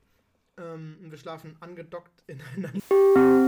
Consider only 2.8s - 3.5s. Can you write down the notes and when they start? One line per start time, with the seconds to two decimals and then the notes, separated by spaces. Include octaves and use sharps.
2.91 G4
3.16 C4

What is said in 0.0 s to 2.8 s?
Ähm, wir schlafen angedockt ineinander.